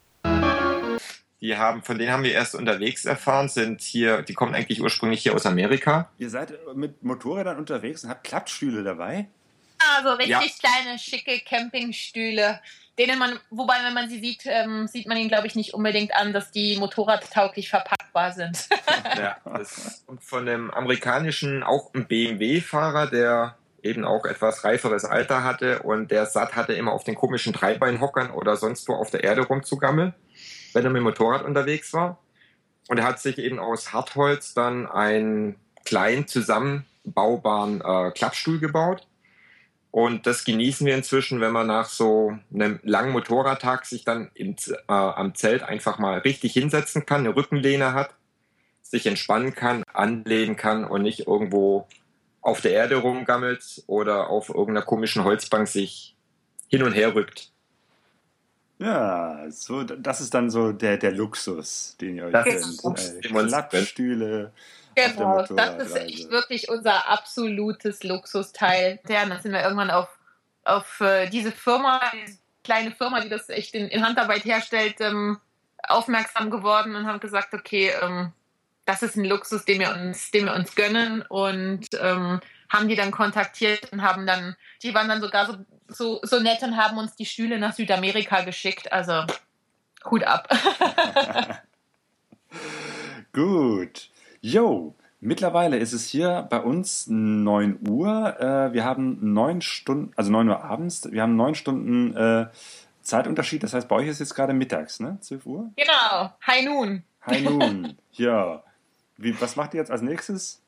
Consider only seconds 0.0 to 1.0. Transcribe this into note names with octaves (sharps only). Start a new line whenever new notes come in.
E2 G#3 E5
C#4 D4 D5 G5 G#5
C#4 F4
A#3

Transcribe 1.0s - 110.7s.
Die haben, von denen haben wir erst unterwegs erfahren, sind hier, die kommen eigentlich ursprünglich hier aus Amerika. Ihr seid mit Motorrädern unterwegs und habt Klappstühle dabei? Ah, so richtig ja. kleine, schicke Campingstühle, denen man, wobei, wenn man sie sieht, ähm, sieht man ihnen, glaube ich, nicht unbedingt an, dass die motorradtauglich verpackbar sind. ja, das kommt von einem amerikanischen, auch ein BMW-Fahrer, der eben auch etwas reiferes Alter hatte und der satt hatte, immer auf den komischen Dreibeinhockern oder sonst wo auf der Erde rumzugammeln wenn er mit dem Motorrad unterwegs war. Und er hat sich eben aus Hartholz dann einen kleinen zusammenbaubaren äh, Klappstuhl gebaut. Und das genießen wir inzwischen, wenn man nach so einem langen Motorradtag sich dann im, äh, am Zelt einfach mal richtig hinsetzen kann, eine Rückenlehne hat, sich entspannen kann, anlehnen kann und nicht irgendwo auf der Erde rumgammelt oder auf irgendeiner komischen Holzbank sich hin und her rückt. Ja, so, das ist dann so der, der Luxus, den ihr euch das gönnt. Äh, Klappstühle. Genau, das ist echt wirklich unser absolutes Luxusteil. Ja, dann sind wir irgendwann auf, auf äh, diese Firma, diese kleine Firma, die das echt in, in Handarbeit herstellt, ähm, aufmerksam geworden und haben gesagt, okay, ähm, das ist ein Luxus, den wir uns, den wir uns gönnen und ähm, haben die dann kontaktiert und haben dann, die waren dann sogar so so, so nett und haben uns die Stühle nach Südamerika geschickt. Also Hut ab. Gut. Jo, mittlerweile ist es hier bei uns 9 Uhr. Äh, wir haben neun Stunden, also 9 Uhr abends, wir haben neun Stunden äh, Zeitunterschied. Das heißt, bei euch ist jetzt gerade mittags, ne? 12 Uhr? Genau, High Noon. High Noon, ja. Wie, was macht ihr jetzt als nächstes?